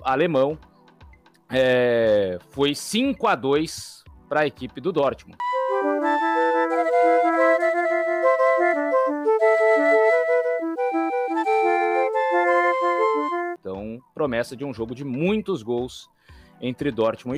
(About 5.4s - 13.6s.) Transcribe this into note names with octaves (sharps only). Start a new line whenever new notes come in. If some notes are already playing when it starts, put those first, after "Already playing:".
Already playing: B5
C5
G4
D4
E4 A5
E4
B4
E4
B4 G5
F5
B4 E5
F5
E4
E4
F5
C5 E5
F4
E5
F4 F5
F4 E5
F4
C5
C5
F4
D4
C5
D4
A4
A4 E5
A4
D4
A4
B4
B4
B4
E4
B4 G5
E4
B4
E4
A5
A4 G5
F4
A4
C5
C5 A5
F4
C5 C6
C5
F4
A4
D4
F4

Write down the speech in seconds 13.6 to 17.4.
Então, promessa de um jogo de muitos gols entre Dortmund